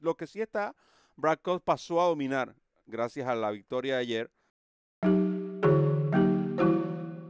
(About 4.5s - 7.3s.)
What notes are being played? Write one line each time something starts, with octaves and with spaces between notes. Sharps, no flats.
F#3 D#4 G4
D3 E3 E4 F#4 G#4
F#3 A#3 D#4 G4
E3 G3 E4 F#4 C5